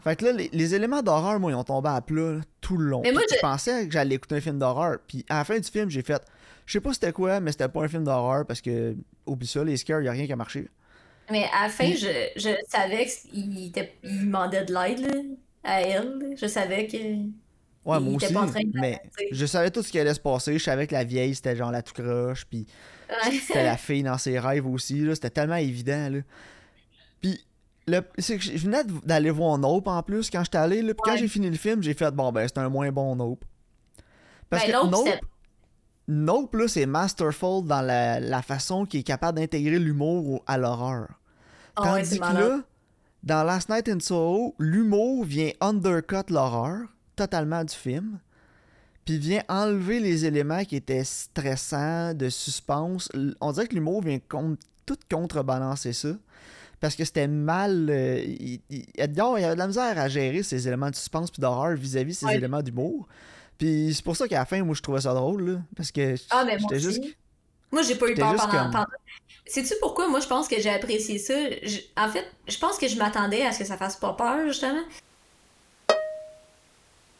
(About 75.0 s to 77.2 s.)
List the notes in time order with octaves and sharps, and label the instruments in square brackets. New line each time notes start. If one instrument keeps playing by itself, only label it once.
[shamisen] D#5